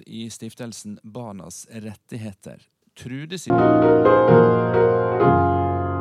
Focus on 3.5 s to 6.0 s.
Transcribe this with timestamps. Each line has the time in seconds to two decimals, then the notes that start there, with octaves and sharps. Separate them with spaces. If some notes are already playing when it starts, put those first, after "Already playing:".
Already playing: A#2 F3 C#4 F4
3.58 D#4 F#4
3.82 F#4 A#4
4.05 G#4 C5
4.28 A#2 F3 F#4 A#4
4.74 F#4 A#4
5.12 F#4
5.20 F#2 C#3 F#3 F4 G#4